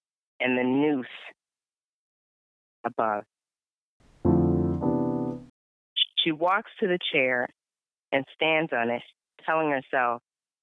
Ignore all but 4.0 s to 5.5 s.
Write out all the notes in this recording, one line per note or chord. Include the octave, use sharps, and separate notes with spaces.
F2 D3 F3 A3 E4
C3 E3 B3 D4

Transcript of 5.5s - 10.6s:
She walks to the chair and stands on it, telling herself,